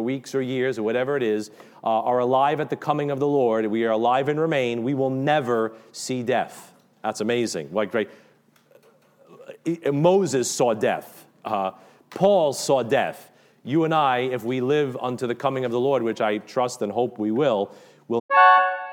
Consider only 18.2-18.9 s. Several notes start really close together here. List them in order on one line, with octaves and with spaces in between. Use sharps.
C#5 A5 F#5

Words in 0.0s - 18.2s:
weeks or years or whatever it is, uh, are alive at the coming of the Lord, we are alive and remain, we will never see death. That's amazing. Like, right? Moses saw death. Uh, Paul saw death. You and I, if we live unto the coming of the Lord, which I trust and hope we will, will